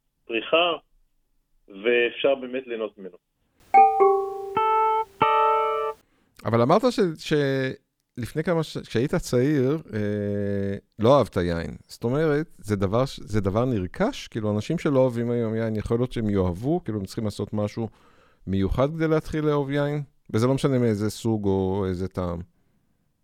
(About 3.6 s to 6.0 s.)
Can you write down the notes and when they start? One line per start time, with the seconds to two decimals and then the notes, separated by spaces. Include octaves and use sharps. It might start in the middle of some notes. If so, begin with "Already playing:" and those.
3.74 A4 G5
4.00 G4 G#4
4.57 A4
5.22 A4 D5 D#5